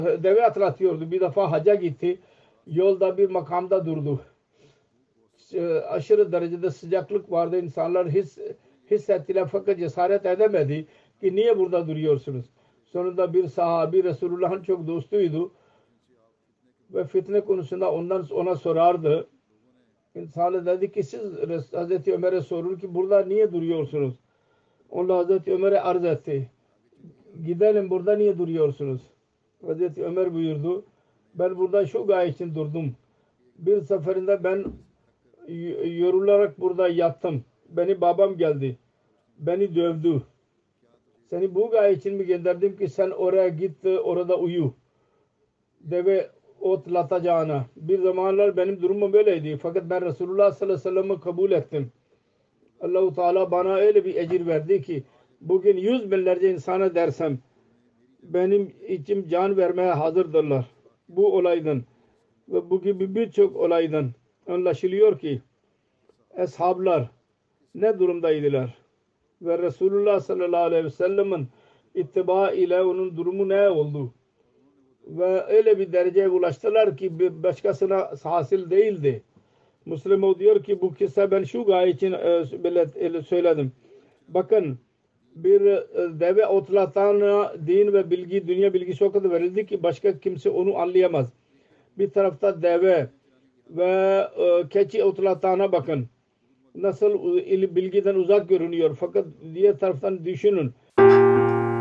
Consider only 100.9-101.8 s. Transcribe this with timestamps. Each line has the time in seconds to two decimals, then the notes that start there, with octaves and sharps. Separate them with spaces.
100.98 A#2 G4
101.36 A#2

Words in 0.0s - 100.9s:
deve atlatıyordu. Bir defa haca gitti. Yolda bir makamda durdu. Aşırı derecede sıcaklık vardı. İnsanlar his, hissettiler fakat cesaret edemedi ki niye burada duruyorsunuz? Sonunda bir sahabi Resulullah'ın çok dostuydu. Ve fitne konusunda ondan ona sorardı. İnsanlar dedi ki siz Hazreti Ömer'e sorur ki burada niye duruyorsunuz? Onlar Hazreti Ömer'e arz etti. Gidelim burada niye duruyorsunuz? Hazreti Ömer buyurdu. Ben burada şu gaye için durdum. Bir seferinde ben yorularak burada yattım. Beni babam geldi. Beni dövdü. Seni bu gaye için mi gönderdim ki sen oraya git orada uyu. Deve otlatacağına. Bir zamanlar benim durumum böyleydi. Fakat ben Resulullah sallallahu aleyhi ve sellem'i kabul ettim. Allahu Teala bana öyle bir ecir verdi ki bugün yüz binlerce insana dersem benim içim can vermeye hazırdırlar. Bu olaydan ve bu gibi birçok olaydan anlaşılıyor ki eshablar ne durumdaydılar ve Resulullah sallallahu aleyhi ve sellem'in ittiba ile onun durumu ne oldu ve öyle bir dereceye ulaştılar ki bir başkasına hasıl değildi. Müslim diyor ki bu kısa ben şu gaye için e, söyledim. Bakın bir e, deve otlatan din ve bilgi, dünya bilgisi o kadar verildi ki başka kimse onu anlayamaz. Bir tarafta deve ve e, keçi otlatana bakın. Nasıl bilgiden uzak görünüyor. Fakat diğer taraftan düşünün